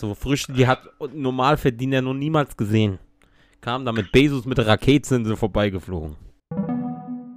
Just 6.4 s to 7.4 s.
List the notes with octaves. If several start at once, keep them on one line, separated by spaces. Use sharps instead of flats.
E3
G3
E3
B3